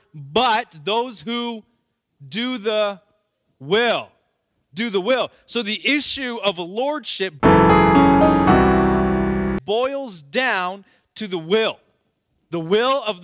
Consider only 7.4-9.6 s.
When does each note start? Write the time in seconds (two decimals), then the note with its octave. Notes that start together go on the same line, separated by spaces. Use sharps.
7.43 G#1 F#2 C#3 E3 A4
7.69 G#4
7.95 C#4
8.21 D#4
8.47 C2 C3 E3 F#4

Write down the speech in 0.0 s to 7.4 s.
but those who do the will. Do the will. So the issue of a lordship